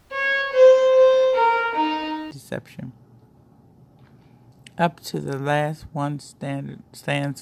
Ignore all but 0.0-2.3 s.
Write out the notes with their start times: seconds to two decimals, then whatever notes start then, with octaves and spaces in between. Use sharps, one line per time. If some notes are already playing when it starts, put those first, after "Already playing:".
0.12 C#5
0.53 C5
0.94 C5
1.35 A#4
1.76 D#4